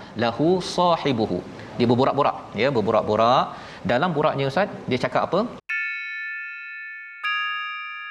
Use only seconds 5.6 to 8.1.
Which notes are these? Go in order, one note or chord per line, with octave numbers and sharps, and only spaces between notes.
F6 A6 C#7 D#7 E7
D#6 G#6 D7 F7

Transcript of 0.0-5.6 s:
lahu sahibuhu. Dia berborak-borak ya berborak-borak. Dalam boraknya ustaz dia cakap apa?